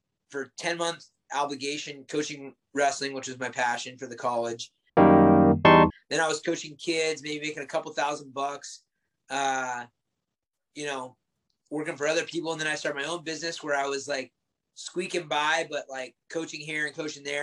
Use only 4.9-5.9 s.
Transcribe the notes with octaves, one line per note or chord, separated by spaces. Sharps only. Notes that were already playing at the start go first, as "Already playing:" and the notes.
F#2 D#3 G3 A#3
E2 G3 D#4 A5 C6 C#6